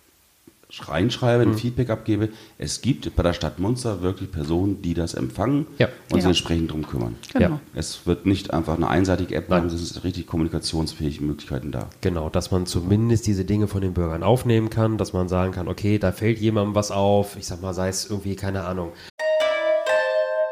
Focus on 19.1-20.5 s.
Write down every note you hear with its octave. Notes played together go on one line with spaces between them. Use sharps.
D#5 A#5
E4 D5
C5 A5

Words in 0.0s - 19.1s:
reinschreibe, ein mhm. Feedback abgebe. Es gibt bei der Stadt Munster wirklich Personen, die das empfangen ja. und ja. sich entsprechend darum kümmern. Genau. Es wird nicht einfach eine einseitige App sein, es sind richtig kommunikationsfähige Möglichkeiten da. Genau, dass man zumindest diese Dinge von den Bürgern aufnehmen kann, dass man sagen kann, okay, da fällt jemandem was auf, ich sag mal, sei es irgendwie, keine Ahnung,